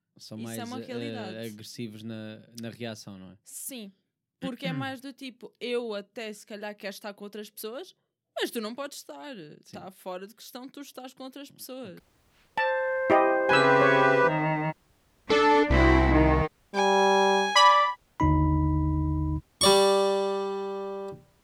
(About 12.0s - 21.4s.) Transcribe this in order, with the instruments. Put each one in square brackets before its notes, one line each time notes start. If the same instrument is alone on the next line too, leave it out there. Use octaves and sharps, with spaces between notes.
[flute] C5 [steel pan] A5
[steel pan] E4 G4 D#5
[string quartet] C#3 C4 E5 [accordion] G4 B4 [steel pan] G#5 E6
[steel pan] C#5
[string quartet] D#3
[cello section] D4 [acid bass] A4
[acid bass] C2 [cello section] C4 E4 F#4
[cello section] D#3
[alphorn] G3 [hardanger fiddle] G#5
[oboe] D5 [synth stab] B5
[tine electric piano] G1 D#2 D3 D#4 B5
[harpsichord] G3 D5 C#6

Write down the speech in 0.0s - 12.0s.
São Isso mais é uma eh, realidade. agressivos na, na reação, não é? Sim. Porque é mais do tipo, eu até se calhar quero estar com outras pessoas, mas tu não podes estar. Está fora de questão tu estás com outras pessoas.